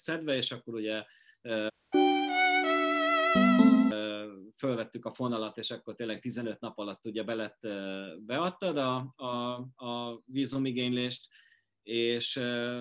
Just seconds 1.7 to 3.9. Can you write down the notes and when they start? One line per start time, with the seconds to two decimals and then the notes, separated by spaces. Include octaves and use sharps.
1.94 D4 F#4 G5
2.30 F#5
2.66 E5
3.35 G3 B3
3.59 A3 C4